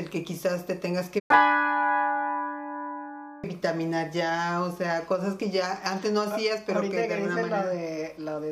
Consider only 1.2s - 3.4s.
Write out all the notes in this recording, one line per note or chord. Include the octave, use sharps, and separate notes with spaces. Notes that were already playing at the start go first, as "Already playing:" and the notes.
D4 G#5 B5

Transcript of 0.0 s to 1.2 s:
el que quizás te tengas que